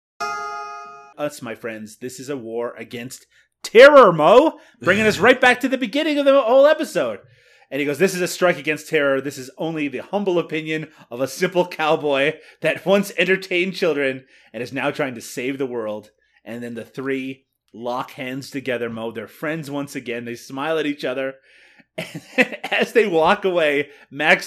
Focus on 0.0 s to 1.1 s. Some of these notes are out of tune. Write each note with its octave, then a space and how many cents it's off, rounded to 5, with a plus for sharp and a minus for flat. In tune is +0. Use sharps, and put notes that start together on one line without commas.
G#4 +0 F5 +0